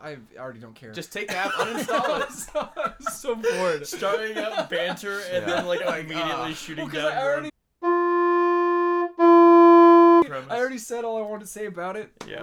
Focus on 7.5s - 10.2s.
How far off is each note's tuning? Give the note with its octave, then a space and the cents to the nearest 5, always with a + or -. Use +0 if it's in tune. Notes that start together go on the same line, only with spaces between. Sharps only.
F4 -5
F4 -45